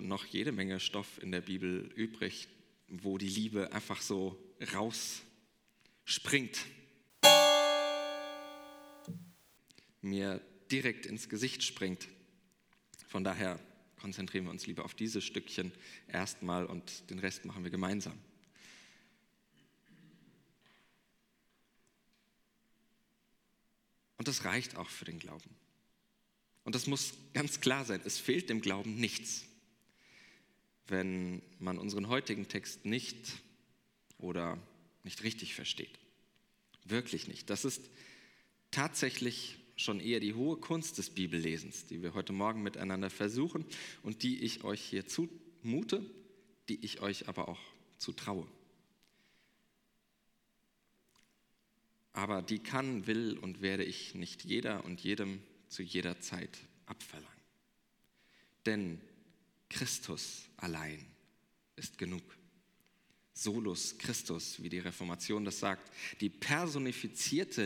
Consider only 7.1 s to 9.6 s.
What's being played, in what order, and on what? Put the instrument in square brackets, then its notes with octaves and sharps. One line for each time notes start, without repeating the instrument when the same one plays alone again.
[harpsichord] D4 C#5 D5 G5 G#5 C6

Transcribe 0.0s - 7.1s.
noch jede Menge Stoff in der Bibel übrig, wo die Liebe einfach so rausspringt,